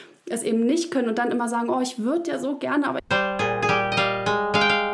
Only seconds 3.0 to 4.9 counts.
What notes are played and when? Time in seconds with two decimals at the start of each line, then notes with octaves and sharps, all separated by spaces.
3.10 G3 C5
3.39 A#2 G#4
3.62 G#4
3.69 G3 G4
3.92 D#5
3.97 G3 F5
4.26 G#3
4.54 G#3 F5
4.61 G5
4.69 F5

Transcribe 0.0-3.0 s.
es eben nicht können und dann immer sagen, oh, ich würde ja so gerne, aber